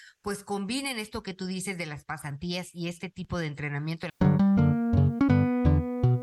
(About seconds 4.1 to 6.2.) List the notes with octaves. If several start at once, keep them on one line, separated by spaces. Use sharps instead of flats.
G2 D3 F#3
G3
F#2 D3 A#3
F#2 C#3
C#4
G2 D3 B3
E2 D3
B2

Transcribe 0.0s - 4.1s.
pues combinen esto que tú dices de las pasantías y este tipo de entrenamiento en